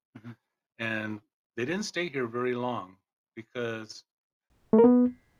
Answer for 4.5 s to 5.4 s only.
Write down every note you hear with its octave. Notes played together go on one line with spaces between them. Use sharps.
A3
A#4
B3